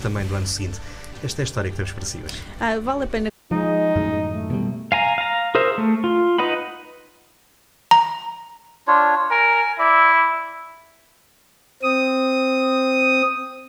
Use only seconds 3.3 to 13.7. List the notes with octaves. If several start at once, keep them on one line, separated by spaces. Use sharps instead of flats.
F3 G#3 D#4
F#2 A2 D#3
A3
B2 G3
F5 G#5 A#5
F5 A#5
G#4 A#4 C5 E5
A3
F4
D#4 B4 D#5 F#5 B5
A#5
D4 F4 C#5
A#4 G#5
E4 D5
C4 D#6